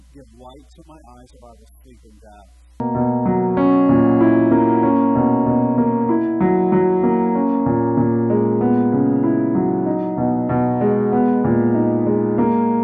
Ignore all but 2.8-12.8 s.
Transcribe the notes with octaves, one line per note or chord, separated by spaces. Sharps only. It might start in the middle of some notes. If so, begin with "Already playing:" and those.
Already playing: B2 A#3
B2
F#3
C#4
A#2
E4
A#3
C#4
B2
B2
A#3
E4
F#3
F#3
A#3
C#4
A#2
A#2
G#3
B3
C#3
E4
F#3
D#4
B2
B2
G#3
B3
A#2
D#4
G#3
A#3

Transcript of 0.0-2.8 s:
give light to my eyes or I will sleep death.